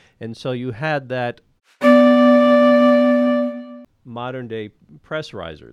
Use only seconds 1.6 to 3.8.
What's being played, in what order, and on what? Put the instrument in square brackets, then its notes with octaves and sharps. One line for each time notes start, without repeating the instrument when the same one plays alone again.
[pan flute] B3 [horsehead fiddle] D5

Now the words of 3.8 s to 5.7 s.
modern day press riser.